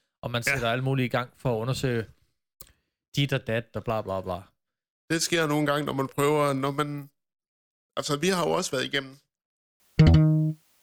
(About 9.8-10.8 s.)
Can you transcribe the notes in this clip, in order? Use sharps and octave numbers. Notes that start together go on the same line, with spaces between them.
D#3
E2
D#3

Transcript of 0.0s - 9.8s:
og man sætter ja. alt muligt i gang for at undersøge dit og dat, og bla bla bla. Det sker nogle gange, når man prøver, når man... Altså, vi har jo også været igennem